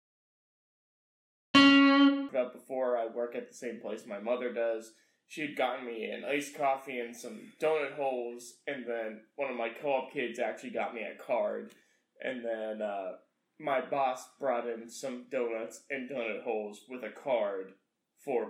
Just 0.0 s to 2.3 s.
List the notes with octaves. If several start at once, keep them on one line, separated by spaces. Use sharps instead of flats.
C#4